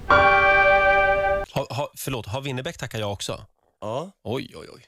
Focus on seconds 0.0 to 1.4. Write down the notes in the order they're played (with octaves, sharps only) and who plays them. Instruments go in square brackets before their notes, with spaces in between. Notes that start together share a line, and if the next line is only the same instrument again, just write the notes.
[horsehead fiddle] G4 [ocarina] D5 [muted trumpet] G5 [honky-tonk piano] C#6 F6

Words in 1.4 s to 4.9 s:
Ha, ha, förlåt, har Winnerbäck tackat jag också? Ja, Oj, oj, oj.